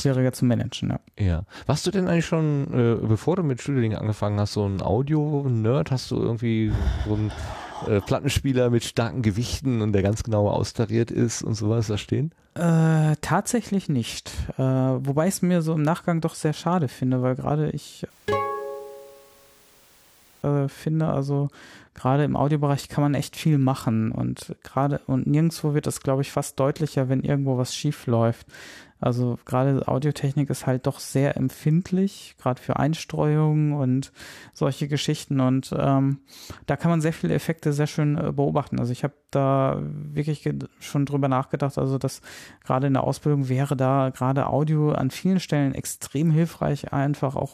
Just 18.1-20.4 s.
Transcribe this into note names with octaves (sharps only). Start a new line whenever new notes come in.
G#4 C#5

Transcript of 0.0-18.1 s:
schwieriger zu managen, ja. Ja. Warst du denn eigentlich schon, äh, bevor du mit Studio Link angefangen hast, so ein Audio-Nerd? Hast du irgendwie so einen äh, Plattenspieler mit starken Gewichten und der ganz genau austariert ist und sowas da stehen? Äh, tatsächlich nicht. Äh, wobei ich es mir so im Nachgang doch sehr schade finde, weil gerade ich